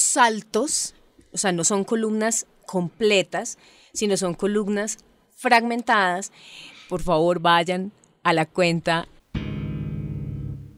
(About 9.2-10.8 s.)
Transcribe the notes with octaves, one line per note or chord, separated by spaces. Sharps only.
G#1 C#2 G2 D#3